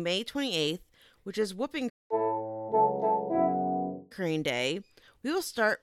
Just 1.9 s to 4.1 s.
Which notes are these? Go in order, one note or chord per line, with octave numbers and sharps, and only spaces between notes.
A2 E4 A4
A3
C#2 C#3 F#3 A3 E4 A4
E4 A4
F#2 C#3 E3 B3 E4